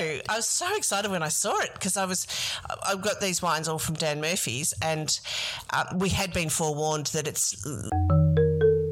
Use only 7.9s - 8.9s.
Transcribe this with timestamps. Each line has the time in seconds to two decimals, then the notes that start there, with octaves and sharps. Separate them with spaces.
7.92 F2
8.10 D#3
8.37 A#4
8.61 A4